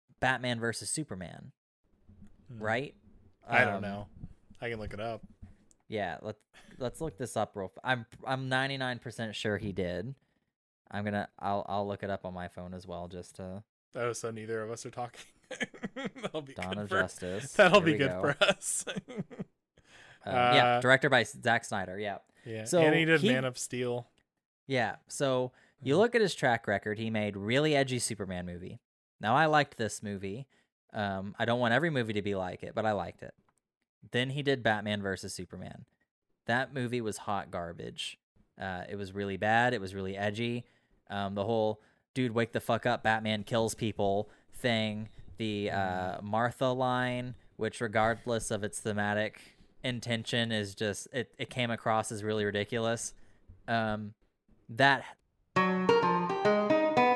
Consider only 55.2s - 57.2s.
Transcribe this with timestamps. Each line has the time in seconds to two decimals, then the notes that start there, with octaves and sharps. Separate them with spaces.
55.56 F#3
55.89 A#4
56.02 F3
56.29 G4
56.45 G#3
56.70 D#4
56.97 B3